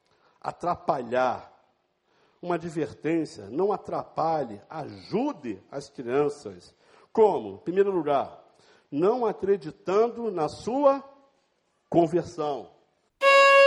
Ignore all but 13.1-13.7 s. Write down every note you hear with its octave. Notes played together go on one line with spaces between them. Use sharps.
C#5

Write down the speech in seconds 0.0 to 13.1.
atrapalhar? Uma advertência, não atrapalhe, ajude as crianças. Como? Em primeiro lugar, não acreditando na sua conversão.